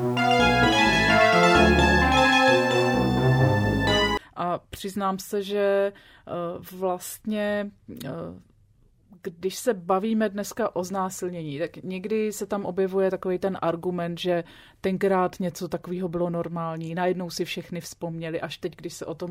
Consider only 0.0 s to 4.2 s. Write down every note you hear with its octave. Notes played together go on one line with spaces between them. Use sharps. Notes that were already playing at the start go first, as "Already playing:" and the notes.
Already playing: B2
B3 F5
F5
B1 G#5
A2 B5
G#5
A5
A1
G#5
A3 F5
E5
F3 F5
A5
D2 G#5
D2 A5
C4
G#5
A5
C4
G#5
B2 A5
B2 A5
C2
C3
G#2
A1
G#3 B5